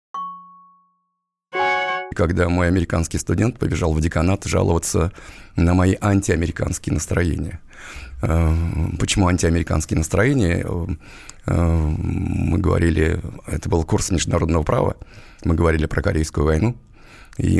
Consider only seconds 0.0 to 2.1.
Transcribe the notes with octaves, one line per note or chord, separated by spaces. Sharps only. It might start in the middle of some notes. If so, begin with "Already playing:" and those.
C#6
F#4 C#5 F#5 G#5